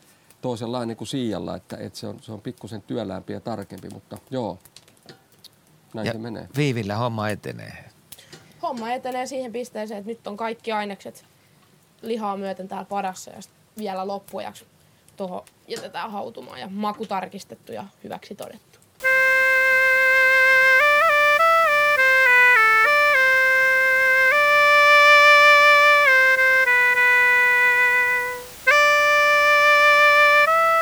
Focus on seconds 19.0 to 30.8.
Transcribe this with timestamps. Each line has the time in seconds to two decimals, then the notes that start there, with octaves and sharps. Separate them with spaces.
19.05 C5
20.80 D5
21.02 E5
21.09 D5
21.39 E5
21.68 D5
21.98 C5
22.27 B4
22.56 A4
22.85 D5
23.15 C5
24.32 D5
26.08 C5
26.37 C5
26.66 B4
26.96 B4
28.67 C5
28.71 D5
30.47 E5